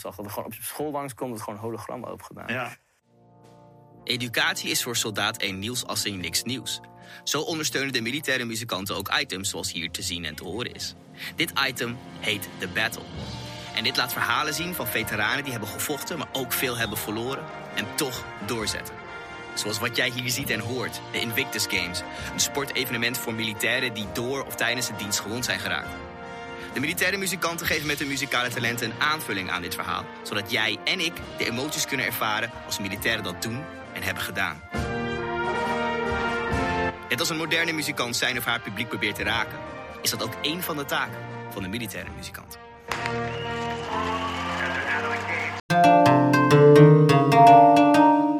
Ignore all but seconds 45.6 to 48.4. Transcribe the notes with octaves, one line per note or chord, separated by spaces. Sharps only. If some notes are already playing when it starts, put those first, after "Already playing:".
F3
D4
C3
C5
D3
D#3
C#3
A#3
D4
D4
D#4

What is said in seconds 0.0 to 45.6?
zag. Dat er gewoon op school langskomt, dat gewoon een hologram open gedaan. ja. Educatie is voor soldaat 1 Niels Assing niks nieuws. Zo ondersteunen de militaire muzikanten ook items zoals hier te zien en te horen is. Dit item heet The Battle. En dit laat verhalen zien van veteranen die hebben gevochten, maar ook veel hebben verloren en toch doorzetten. Zoals wat jij hier ziet en hoort, de Invictus Games. Een sportevenement voor militairen die door of tijdens de dienst gewond zijn geraakt. De militaire muzikanten geven met hun muzikale talenten een aanvulling aan dit verhaal, zodat jij en ik de emoties kunnen ervaren als militairen dat doen en hebben gedaan. Net als een moderne muzikant zijn of haar publiek probeert te raken, is dat ook één van de taken van de militaire muzikant.